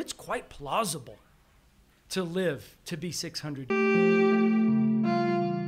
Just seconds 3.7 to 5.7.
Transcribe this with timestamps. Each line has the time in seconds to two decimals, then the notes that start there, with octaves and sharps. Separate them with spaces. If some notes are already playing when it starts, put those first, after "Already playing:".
Already playing: A3 G4
3.95 F3
4.31 A3
4.68 C#3
5.05 G3 F4
5.41 E3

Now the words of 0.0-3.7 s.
it's quite plausible to live to be 600